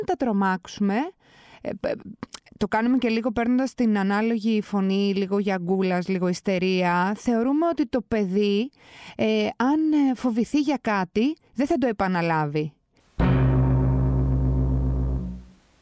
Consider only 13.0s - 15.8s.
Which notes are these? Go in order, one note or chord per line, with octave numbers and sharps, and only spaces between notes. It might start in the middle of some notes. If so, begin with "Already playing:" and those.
B1 C3 E3 F#3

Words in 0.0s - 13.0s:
τα τρομάξουμε, ε, το κάνουμε και λίγο παίρνοντας την ανάλογη φωνή, λίγο για γκούλας, λίγο ιστερία, θεωρούμε ότι το παιδί, ε, αν φοβηθεί για κάτι, δεν θα το επαναλάβει.